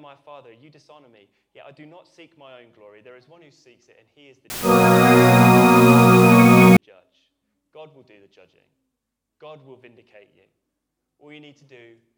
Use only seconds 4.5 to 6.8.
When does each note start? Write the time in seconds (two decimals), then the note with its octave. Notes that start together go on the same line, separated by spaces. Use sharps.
4.62 B2 F#3 A#3 D#6
5.44 D#6
6.26 C#6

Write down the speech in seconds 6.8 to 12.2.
judge. God will do the judging, God will vindicate you. All you need to do